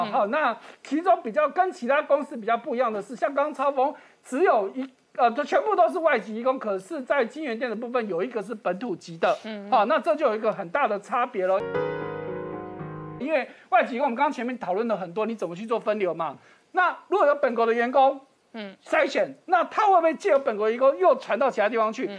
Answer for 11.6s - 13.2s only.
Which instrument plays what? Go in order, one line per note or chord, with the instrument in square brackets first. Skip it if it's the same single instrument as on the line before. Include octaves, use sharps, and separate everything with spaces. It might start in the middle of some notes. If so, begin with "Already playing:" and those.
Already playing: [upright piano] G#2 D#3 F#3 C#4 [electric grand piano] A#4
[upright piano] D#3 [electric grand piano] G#4 B4
[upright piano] G#2
F#3
G#2
D#3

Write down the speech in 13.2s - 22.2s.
因为外籍工，我们刚刚前面讨论了很多，你怎么去做分流嘛？那如果有本国的员工。嗯，筛选，那他会不会借由本国一个又传到其他地方去？